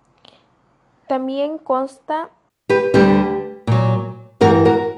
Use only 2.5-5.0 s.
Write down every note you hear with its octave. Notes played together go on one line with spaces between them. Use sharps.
G4 B4
D2 D3 G3 G4 B4
A#2 F#3
G2 E3 G3 F#4 A#4
F#4 A#4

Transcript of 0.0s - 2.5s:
También consta